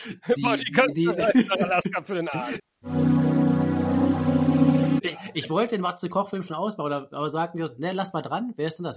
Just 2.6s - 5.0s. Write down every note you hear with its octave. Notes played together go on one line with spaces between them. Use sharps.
F#2 D#3 B3 C#4
C4
C4
B3 C#4